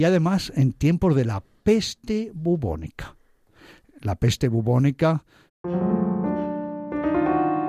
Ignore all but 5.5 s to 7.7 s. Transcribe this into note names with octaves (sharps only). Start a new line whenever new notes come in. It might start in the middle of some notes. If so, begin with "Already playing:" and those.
F3
F#3
G#3
A3
D4
D4
D#4
F4
F#4